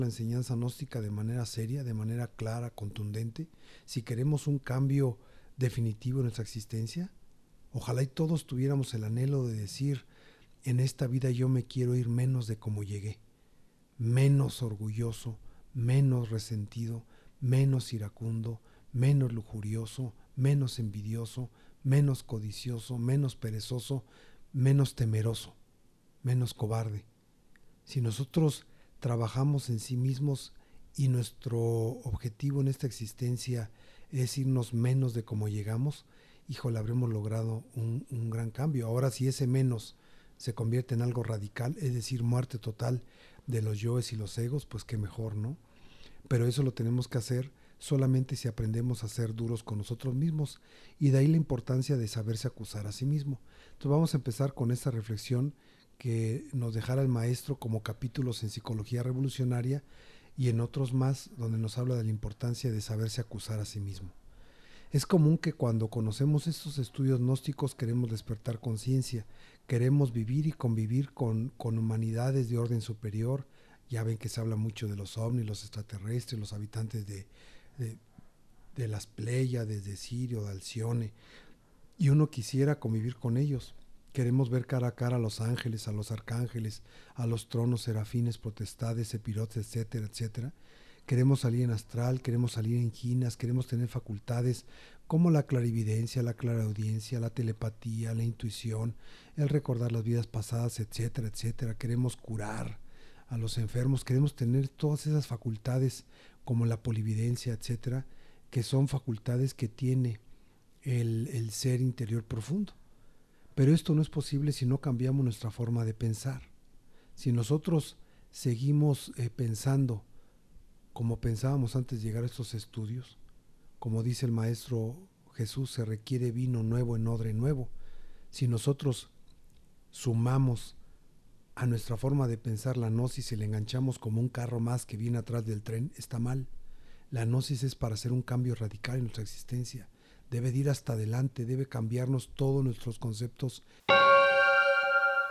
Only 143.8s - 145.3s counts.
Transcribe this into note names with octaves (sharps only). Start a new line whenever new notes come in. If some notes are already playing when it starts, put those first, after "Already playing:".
C#5 G5 F6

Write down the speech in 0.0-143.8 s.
la enseñanza gnóstica de manera seria, de manera clara, contundente, si queremos un cambio definitivo en nuestra existencia, Ojalá y todos tuviéramos el anhelo de decir, en esta vida yo me quiero ir menos de como llegué, menos orgulloso, menos resentido, menos iracundo, menos lujurioso, menos envidioso, menos codicioso, menos perezoso, menos temeroso, menos cobarde. Si nosotros trabajamos en sí mismos y nuestro objetivo en esta existencia es irnos menos de como llegamos, híjole, habremos logrado un, gran cambio. Ahora si ese menos se convierte en algo radical, es decir, muerte total de los yoes y los egos, pues qué mejor, ¿no? Pero eso lo tenemos que hacer solamente si aprendemos a ser duros con nosotros mismos y de ahí la importancia de saberse acusar a sí mismo. Entonces vamos a empezar con esta reflexión que nos dejara el maestro como capítulos en psicología revolucionaria y en otros más donde nos habla de la importancia de saberse acusar a sí mismo. Es común que cuando conocemos estos estudios gnósticos queremos despertar conciencia, queremos vivir y convivir con, humanidades de orden superior. Ya ven que se habla mucho de los ovnis, los extraterrestres, los habitantes de, de, las Pléyades, de Sirio, de Alcione. Y uno quisiera convivir con ellos. Queremos ver cara a cara a los ángeles, a los arcángeles, a los tronos, serafines, potestades, epirotes, etcétera, etcétera queremos salir en astral, queremos salir en ginas, queremos tener facultades como la clarividencia, la claraudiencia, la telepatía, la intuición, el recordar las vidas pasadas, etcétera, etcétera. Queremos curar a los enfermos, queremos tener todas esas facultades como la polividencia, etcétera, que son facultades que tiene el, el ser interior profundo. Pero esto no es posible si no cambiamos nuestra forma de pensar. Si nosotros seguimos eh, pensando como pensábamos antes de llegar a estos estudios, como dice el maestro Jesús, se requiere vino nuevo en odre nuevo. Si nosotros sumamos a nuestra forma de pensar la gnosis y le enganchamos como un carro más que viene atrás del tren, está mal. La gnosis es para hacer un cambio radical en nuestra existencia. Debe ir hasta adelante, debe cambiarnos todos nuestros conceptos